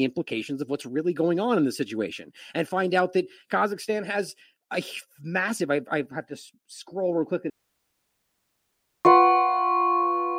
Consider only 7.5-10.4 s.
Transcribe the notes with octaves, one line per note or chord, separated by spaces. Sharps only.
F4 B4 F#5 C#6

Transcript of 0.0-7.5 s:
the implications of what's really going on in the situation and find out that Kazakhstan has a massive, I, I have to scroll real quickly